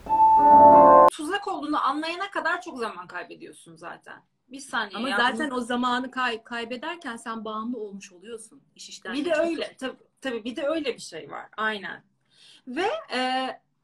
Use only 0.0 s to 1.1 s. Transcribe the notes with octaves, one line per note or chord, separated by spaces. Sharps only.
A5
D4 G#4
F#2 A#2 A3 B5
F4 F#4 C5 G5